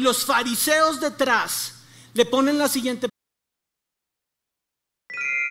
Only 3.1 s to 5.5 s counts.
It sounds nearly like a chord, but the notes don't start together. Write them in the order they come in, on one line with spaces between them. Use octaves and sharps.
B6 D#7 F6 D7 C7